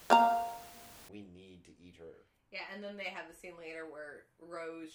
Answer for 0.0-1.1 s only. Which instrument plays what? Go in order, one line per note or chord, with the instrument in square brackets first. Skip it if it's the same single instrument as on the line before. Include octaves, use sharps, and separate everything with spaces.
[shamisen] A#3 F5 A#5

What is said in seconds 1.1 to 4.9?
We need to eat her." Yeah, and then they have the scene later where Rose